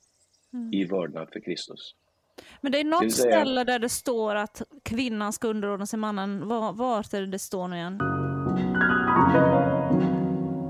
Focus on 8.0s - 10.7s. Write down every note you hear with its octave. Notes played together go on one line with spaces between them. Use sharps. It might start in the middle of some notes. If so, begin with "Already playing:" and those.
Already playing: F#1 F#2 C#3 F#3 D#6 F#6
B1 B2 F#3
F#6
F6 G#6
D#6 F#6
B5 D#6
F#1 F2 C#3 F3 A#5 C#6
B4 D#5
C#5 F5
F2 D#3 F#3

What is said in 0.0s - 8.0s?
Mm. i vördnad för Kristus. Men det är Det något vill säga- ställe där det står att kvinnan ska underordna sig mannen. Var, vart är det det står nu igen?